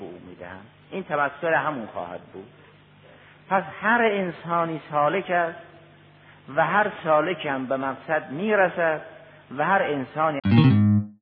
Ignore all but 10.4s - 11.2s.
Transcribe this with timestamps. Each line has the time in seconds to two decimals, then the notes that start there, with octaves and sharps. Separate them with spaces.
10.45 G2
10.51 A#2
10.58 D#3
10.64 C3
10.70 G#2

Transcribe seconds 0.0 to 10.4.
او می‌دهم این تمثل همون خواهد بود. پس هر انسانی سالک است و هر سالک هم به مقصد می‌رسد و هر انسانی